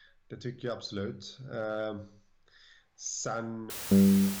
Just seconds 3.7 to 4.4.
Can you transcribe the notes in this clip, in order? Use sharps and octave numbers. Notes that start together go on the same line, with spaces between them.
G2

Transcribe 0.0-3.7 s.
Det tycker jag absolut. Sen...